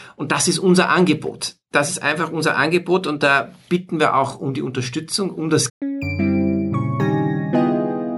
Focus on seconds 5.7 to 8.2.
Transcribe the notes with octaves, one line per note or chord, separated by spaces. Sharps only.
C#4
F#2 D3 D7
G3 C4 E4
A#2 C#3 C#4 C#6
D#3 G3 D#4 G4 G#5 A#6
B3 E4 F4 G#4 D#5 G5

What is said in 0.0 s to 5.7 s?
Und das ist unser Angebot. Das ist einfach unser Angebot und da bitten wir auch um die Unterstützung, um das